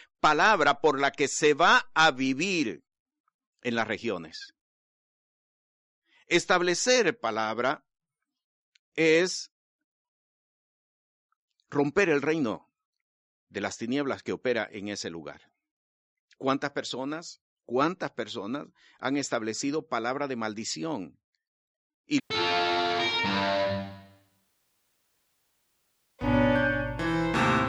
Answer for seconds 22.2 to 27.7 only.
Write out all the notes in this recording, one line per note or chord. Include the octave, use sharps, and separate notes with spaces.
F4 A4
A#4
G2
G#1 B2 B3 C#4 D4 A#5
G6
E3 C5
D#2 A2 C3 A#3